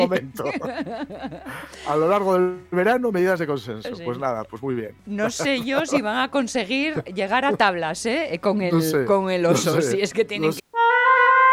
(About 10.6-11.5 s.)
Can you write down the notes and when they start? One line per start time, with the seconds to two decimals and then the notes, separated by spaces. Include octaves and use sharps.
10.76 A#4
10.90 B4
11.05 C5
11.16 B4
11.27 C5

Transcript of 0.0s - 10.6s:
momento. A lo largo del verano, medidas de consenso. Sí. Pues nada, pues muy bien. No sé yo si van a conseguir llegar a tablas, ¿eh? Con el, No sé, con el no oso, sé, si es que tienen no sé,